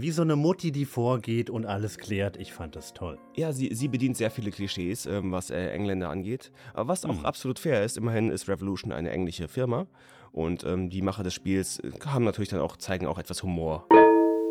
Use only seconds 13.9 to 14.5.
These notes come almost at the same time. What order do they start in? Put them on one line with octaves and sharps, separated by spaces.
E4 A4 D#5